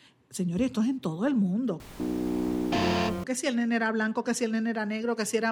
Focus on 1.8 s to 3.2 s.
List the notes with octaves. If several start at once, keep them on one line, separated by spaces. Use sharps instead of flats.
B1
F#2 F3 A3 F4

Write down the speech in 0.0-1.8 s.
Señores, esto es en todo el mundo.